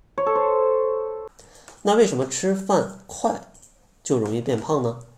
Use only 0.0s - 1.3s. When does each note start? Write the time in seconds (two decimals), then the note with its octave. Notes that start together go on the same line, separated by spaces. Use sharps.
0.18 C#5
0.26 A4
0.35 C5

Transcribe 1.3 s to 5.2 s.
那为什么吃饭快就容易变胖呢？